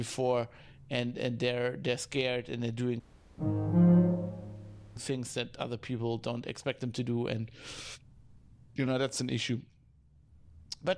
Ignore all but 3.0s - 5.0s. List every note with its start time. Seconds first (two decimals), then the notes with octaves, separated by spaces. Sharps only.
3.41 G#2 D#3
3.71 F3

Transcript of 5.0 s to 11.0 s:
things that other people don't expect them to do, and you know that's an issue but